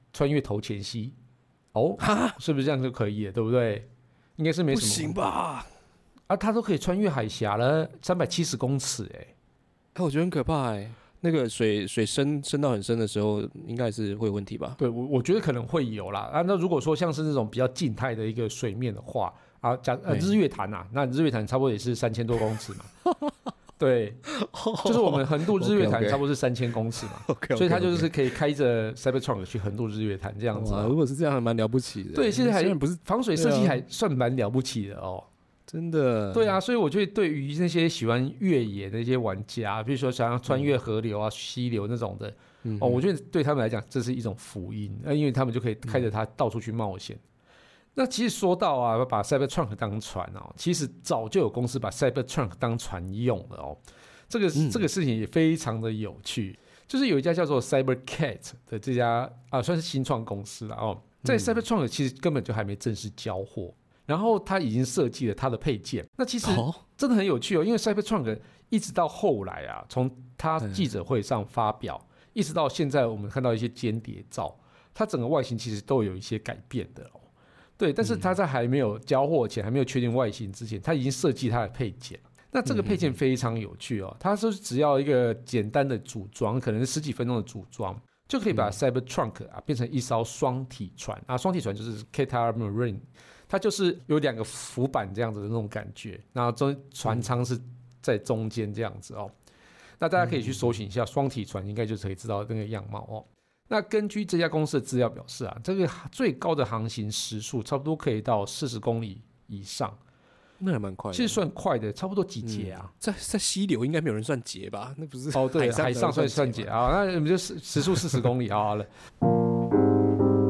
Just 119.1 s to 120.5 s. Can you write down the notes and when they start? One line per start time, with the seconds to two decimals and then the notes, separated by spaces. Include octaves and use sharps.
119.22 A#2 F3 A#3
119.71 G#2 G3 C4
120.19 G#2 G3 C4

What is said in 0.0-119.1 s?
穿越头前溪哦，是不是这样就可以了？对不对？应该是没什么行吧？啊，它都可以穿越海峡了，三百七十公尺，哎，哎，我觉得很可怕，哎。那个水水深深到很深的时候，应该是会有问题吧？对，我我觉得可能会有啦。啊，那如果说像是那种比较静态的一个水面的话，啊，假呃日月潭呐，那日月潭差不多也是三千多公尺嘛。对，就是我们横渡日月潭 差不多是三千公尺嘛。所以它就是可以开着 Cybertruck 去横渡日月潭这样子。如果是这样，还蛮了不起的。对，现在还不是防水设计还算蛮了不起的哦。真的，对啊，所以我觉得对于那些喜欢越野的一些玩家，比如说想要穿越河流啊、溪流那种的，哦，我觉得对他们来讲这是一种福音，呃，因为他们就可以开着它到处去冒险。那其实说到啊，把 Cybertruck 当船哦，其实早就有公司把 Cybertruck 当船用了哦。这个这个事情也非常的有趣，就是有一家叫做 CyberCat 的这家啊，算是新创公司了哦，在 Cybertruck 其实根本就还没正式交货。然后他已经设计了他的配件，那其实真的很有趣哦。因为 Cybertruck 一直到后来啊，从他记者会上发表，一直到现在，我们看到一些间谍照，它整个外形其实都有一些改变的哦。对，但是他在还没有交货前，还没有确定外形之前，他已经设计他的配件。那这个配件非常有趣哦，它是只要一个简单的组装，可能十几分钟的组装，就可以把 Cybertruck 啊变成一艘双体船啊，双体船就是 Catamaran。它就是有两个浮板这样子的那种感觉，然后中船舱是在中间这样子哦。那大家可以去搜寻一下双体船，应该就可以知道那个样貌哦。那根据这家公司的资料表示啊，这个最高的航行时速差不多可以到四十公里以上，那还蛮快，其实算快的，差不多几节啊？在在溪流应该没有人算节吧？那不是哦，对，海上算算节啊？那我们就时时速四十公里啊了。